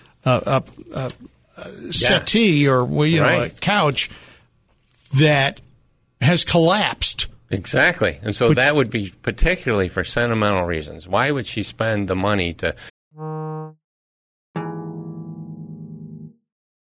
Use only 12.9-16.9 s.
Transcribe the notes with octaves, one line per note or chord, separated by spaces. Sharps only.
D#3
D#2 G#2 E3